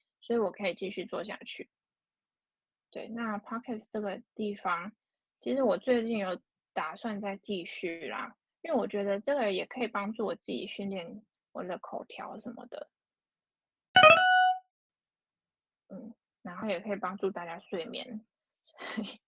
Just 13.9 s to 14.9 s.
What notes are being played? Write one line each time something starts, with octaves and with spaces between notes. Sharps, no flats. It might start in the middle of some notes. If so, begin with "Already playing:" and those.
F#5
D#5
E5
F#5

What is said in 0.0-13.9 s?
所以我可以继续做下去。对，那 Pocket 这个地方，其实我最近有打算再继续啦，因为我觉得这个也可以帮助我自己训练我的口条什么的，